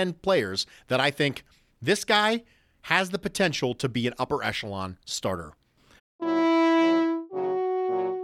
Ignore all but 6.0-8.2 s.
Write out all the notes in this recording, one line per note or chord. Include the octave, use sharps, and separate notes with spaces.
A#2 F#3 E4
E2 B2 F#3
D#2 C#3 F#3 F#4
A#2 F#3